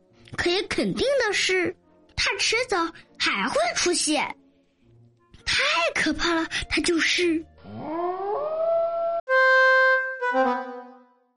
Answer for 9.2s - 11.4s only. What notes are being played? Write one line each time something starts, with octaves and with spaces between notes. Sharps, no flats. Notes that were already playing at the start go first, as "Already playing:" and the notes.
C5
B4
C4
B3